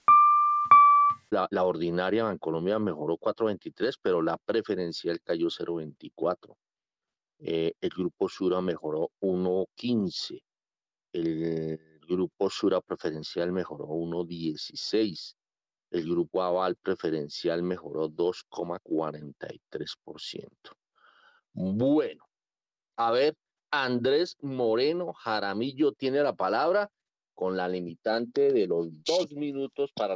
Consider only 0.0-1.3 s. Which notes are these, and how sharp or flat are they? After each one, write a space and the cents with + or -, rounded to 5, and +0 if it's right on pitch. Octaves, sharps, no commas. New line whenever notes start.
D6 +15
D6 -20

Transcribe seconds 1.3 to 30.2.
la, la ordinaria Bancolombia mejoró 4.23, pero la preferencial cayó 0.24. Eh, el grupo Sura mejoró 1.15. El grupo Sura preferencial mejoró 1.16. El grupo Aval preferencial mejoró 2,43%. Bueno, a ver, Andrés Moreno Jaramillo tiene la palabra con la limitante de los dos minutos para